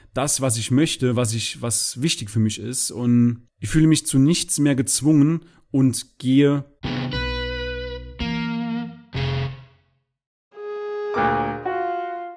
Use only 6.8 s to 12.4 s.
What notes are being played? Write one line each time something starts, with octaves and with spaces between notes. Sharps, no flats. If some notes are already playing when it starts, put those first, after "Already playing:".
G2 C3 D#3 B3 G#4
B1 B4
F#2 E3 A#3
F1 C3 G#4
G#4
D2 A#2 D6
F4 F#4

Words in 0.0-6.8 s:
das, was ich möchte, was ich, was wichtig für mich ist und ich fühle mich zu nichts mehr gezwungen und gehe,